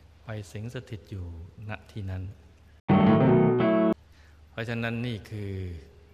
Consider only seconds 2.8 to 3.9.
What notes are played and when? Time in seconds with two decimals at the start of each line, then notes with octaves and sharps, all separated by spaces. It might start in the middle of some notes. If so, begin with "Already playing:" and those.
2.89 G2 D#3 F#3 A3
3.00 G2
3.07 A2
3.20 C3
3.25 B2
3.60 F#3 A3 E4